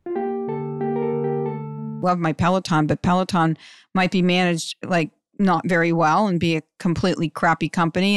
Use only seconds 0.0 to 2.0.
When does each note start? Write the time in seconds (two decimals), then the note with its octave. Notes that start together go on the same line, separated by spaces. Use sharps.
0.06 F4
0.16 A#3 G4
0.48 D3 A4
0.81 A#3 G4
0.96 A#4
1.02 A4
1.13 D3
1.24 G4
1.45 A3 A4
1.78 A3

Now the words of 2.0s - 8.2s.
love my Peloton, but Peloton might be managed like not very well and be a completely crappy company.